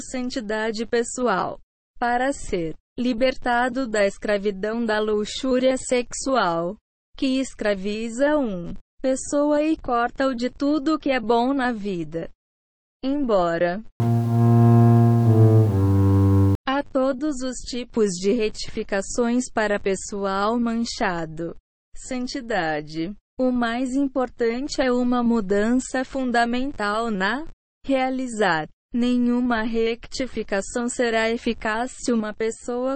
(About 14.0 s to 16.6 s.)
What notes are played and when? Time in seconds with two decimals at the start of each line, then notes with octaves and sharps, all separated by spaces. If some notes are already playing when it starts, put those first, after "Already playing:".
Already playing: A#2
14.29 A#2
15.24 A2
15.70 G2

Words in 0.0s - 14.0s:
santidade pessoal para ser libertado da escravidão da luxúria sexual que escraviza um pessoa e corta-o de tudo que é bom na vida. Embora